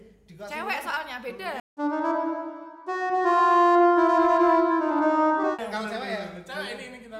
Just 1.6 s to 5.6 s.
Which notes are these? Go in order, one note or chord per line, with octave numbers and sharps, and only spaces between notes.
D4
D#4
E4
F#4
F#4
F4
E4
F4
E4
F4
E4
E4
D#4
D4
D#4
G4
F#4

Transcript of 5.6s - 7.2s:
Kalau cewek ya. Cewek ini ini kita.